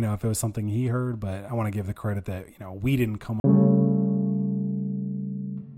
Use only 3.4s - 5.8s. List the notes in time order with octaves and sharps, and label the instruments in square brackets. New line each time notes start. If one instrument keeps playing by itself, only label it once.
[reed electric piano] C#3 G3 A3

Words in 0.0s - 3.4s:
know if it was something he heard, but I want to give the credit that you know we didn't come